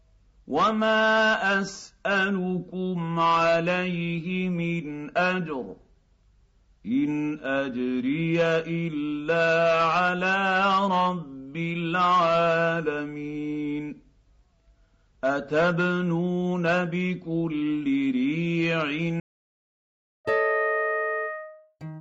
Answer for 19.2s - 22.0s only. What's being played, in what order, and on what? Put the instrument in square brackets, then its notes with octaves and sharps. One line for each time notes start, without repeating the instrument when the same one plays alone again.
[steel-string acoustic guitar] A4 C#5 E5 [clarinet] D#5
[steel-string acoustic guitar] D#3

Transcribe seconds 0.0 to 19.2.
وما أسألكم عليه من أجر. إن أجري إلا على رب العالمين. أتبنون بكل ريع